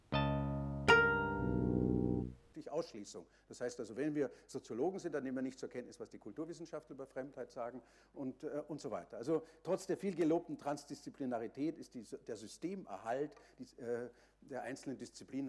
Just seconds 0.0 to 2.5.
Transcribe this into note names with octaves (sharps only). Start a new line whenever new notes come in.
C#2 D#5 A5
G2 A#4 A#5
B1